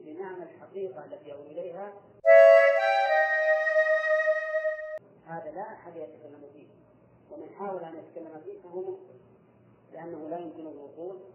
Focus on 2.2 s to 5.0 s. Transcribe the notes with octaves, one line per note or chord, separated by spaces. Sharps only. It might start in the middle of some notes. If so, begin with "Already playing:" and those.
C#5 E5
G5
D#5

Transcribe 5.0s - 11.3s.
هذا لا أحد يتكلم فيه. ومن حاول أن يتكلم فيه فهو مخطئ لأنه لا يمكن الوصول